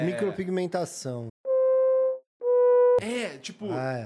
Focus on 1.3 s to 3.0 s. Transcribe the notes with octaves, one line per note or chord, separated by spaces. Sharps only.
C5
B4